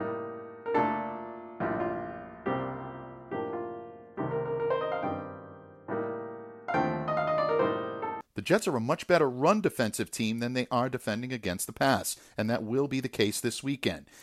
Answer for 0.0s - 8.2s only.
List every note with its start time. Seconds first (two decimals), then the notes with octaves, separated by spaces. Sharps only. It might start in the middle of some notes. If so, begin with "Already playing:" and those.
Already playing: A2 G3 A#3 D#4
0.66 A#4
0.74 A#2 A3 D4 A4
1.60 A#1 A2 G3 F4
1.80 F4
2.46 C2 A#2 G3 C4 G4
3.31 A2 F3 A#3 D4 G4
3.53 F4
4.17 C2 C3 D#3 A3 G4
4.31 A#4
4.45 A#4
4.60 A#4
4.70 C5
4.81 D#5
4.92 F5
5.03 G2 D#3 G3 C4 D#4 G5
5.88 A2 G3 A#3 D#4
6.68 F5
6.74 D#2 D3 F3 A3 C4 G5
7.08 D#5
7.17 F5
7.27 D#5
7.38 D5
7.49 A#4
7.59 A2 G3 A#3 D#4 C5
8.02 A4